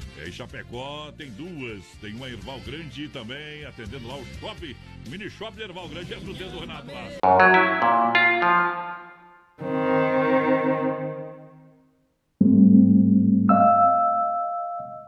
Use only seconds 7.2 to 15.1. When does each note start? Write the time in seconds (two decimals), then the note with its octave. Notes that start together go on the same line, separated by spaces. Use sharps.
7.23 F#2
7.40 F#3
7.54 E4
7.82 A#2
8.15 F4
8.42 F3
9.63 D#3 C4
12.41 G#2 G3 A3 C4
13.49 D#5 F5 E6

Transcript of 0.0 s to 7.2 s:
É, em Chapecó tem duas, tem uma Erval Grande também, atendendo lá o shopping, mini shopping Erval Grande, é fruteiro do Renato lá.